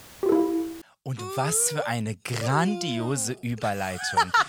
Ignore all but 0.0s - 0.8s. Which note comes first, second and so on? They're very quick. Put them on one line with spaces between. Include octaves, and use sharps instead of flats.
G4 F4 A4 E4 F5